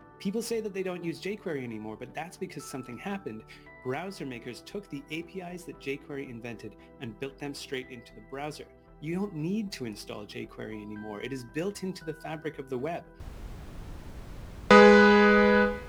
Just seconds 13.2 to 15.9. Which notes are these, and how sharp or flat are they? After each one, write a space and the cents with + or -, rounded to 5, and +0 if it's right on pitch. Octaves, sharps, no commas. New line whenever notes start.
G#3 -10 G#4 +0 B4 +0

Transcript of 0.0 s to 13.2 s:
People say that they don't use jQuery anymore, but that's because something happened. Browser makers took the APIs that jQuery invented and built them straight into the browser. You don't need to install jQuery anymore. It is built into the fabric of the web.